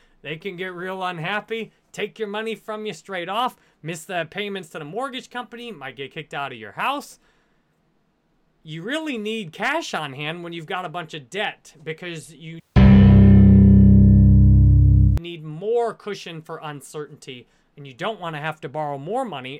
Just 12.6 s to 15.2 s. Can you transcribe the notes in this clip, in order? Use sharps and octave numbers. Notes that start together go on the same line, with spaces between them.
C2 G2 G3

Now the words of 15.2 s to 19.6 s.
need more cushion for uncertainty and you don't want to have to borrow more money